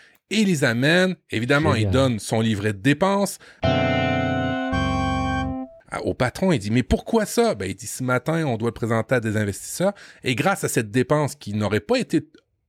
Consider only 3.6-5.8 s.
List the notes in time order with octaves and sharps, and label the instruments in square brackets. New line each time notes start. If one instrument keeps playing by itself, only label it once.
[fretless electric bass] F#2 B2 D3 [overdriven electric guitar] C4 [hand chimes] E5 [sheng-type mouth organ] F#5
[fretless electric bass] C#2 F#2 [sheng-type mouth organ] G5 C#6 G6